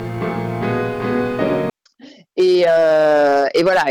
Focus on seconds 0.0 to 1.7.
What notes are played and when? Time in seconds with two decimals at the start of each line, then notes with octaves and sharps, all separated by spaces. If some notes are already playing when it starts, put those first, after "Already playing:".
Already playing: A#2 F3 A3 F5
0.21 A#2 F3 A3
0.61 B2 G#3 B3
1.00 B2 G#3 B3
1.39 D3 F#3 A#3 C#4 D#5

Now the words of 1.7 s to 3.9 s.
Et, euh, et, voilà.